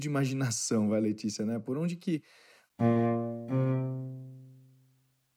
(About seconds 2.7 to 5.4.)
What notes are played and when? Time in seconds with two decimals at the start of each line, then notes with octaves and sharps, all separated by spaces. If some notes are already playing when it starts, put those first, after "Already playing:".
2.80 A#2
3.49 C3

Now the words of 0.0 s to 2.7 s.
de imaginação, vai, Letícia, né, por onde que,